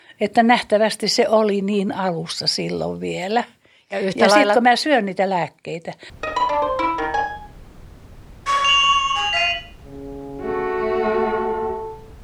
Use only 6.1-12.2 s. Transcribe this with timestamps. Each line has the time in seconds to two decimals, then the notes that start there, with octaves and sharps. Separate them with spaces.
6.23 D#5
6.36 B5
6.49 D4
6.62 C5
6.79 E4
6.98 D#3
7.14 G#5
8.47 C#6
8.65 F7 F#7
9.15 G#5
9.33 F5 B6 D#7
9.83 C#3
10.42 A3 F#4
10.99 A4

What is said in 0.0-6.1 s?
Että nähtävästi se oli niin alussa silloin vielä– ja, ja lailla... sitten kun mä syön niitä lääkkeitä,